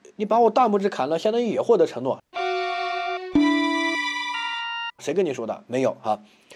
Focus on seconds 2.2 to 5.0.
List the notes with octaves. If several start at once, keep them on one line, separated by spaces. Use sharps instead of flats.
F#4 F5 D6
D4 E4 B5 D6
A#5 F6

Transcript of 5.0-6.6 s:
谁跟你说的？没有哈。